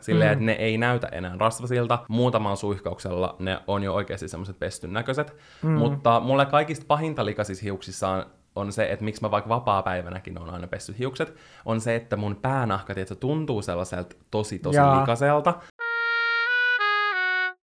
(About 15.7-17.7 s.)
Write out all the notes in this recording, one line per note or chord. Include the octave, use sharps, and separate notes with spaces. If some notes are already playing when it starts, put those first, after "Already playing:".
A#4
B4
G#4
F#4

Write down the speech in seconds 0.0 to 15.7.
Silleen, mm. että ne ei näytä enää rasvasilta. Muutamalla suihkauksella ne on jo oikeasti semmoiset pestyn näköiset. Mm. Mutta mulle kaikista pahinta likaisissa hiuksissa on on se, että miksi mä vaikka vapaa-päivänäkin on aina pessyt hiukset, on se, että mun päänahka, tiedätkö, tuntuu sellaiselta tosi tosi Jaa. likaselta,